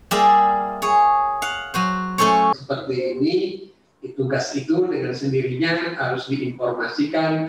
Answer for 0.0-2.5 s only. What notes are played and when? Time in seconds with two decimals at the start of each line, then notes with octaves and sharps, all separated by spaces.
0.11 G3 A#3 F4 G#4 D5 E5
0.82 G#4 C#5
1.42 F5 F#5
1.74 F#3 F#4 C5
2.18 A3 C#4 A4 C5 C#5